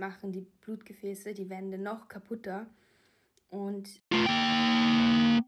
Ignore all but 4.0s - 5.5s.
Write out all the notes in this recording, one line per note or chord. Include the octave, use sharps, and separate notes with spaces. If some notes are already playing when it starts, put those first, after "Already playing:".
A3 F4
A#3 G5